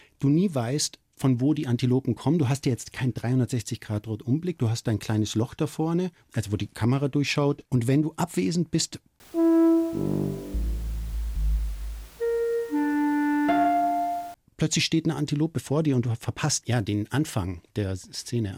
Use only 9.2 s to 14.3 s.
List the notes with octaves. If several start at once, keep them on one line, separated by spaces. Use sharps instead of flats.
E4
G1
A1
G#1
A#4
D4
F5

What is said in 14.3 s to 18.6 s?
plötzlich steht eine Antilope vor dir und du verpasst ja den Anfang der Szene.